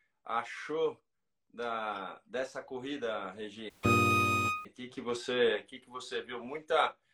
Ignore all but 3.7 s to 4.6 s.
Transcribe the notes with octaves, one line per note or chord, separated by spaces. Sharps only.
G2 A#2 D#6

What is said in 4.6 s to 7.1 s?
O que, que, você, que, que você viu? Muita,